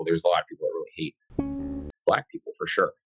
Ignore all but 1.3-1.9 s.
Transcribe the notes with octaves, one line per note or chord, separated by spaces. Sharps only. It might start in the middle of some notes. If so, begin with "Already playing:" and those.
D2 C#4
D2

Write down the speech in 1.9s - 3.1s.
black people for sure.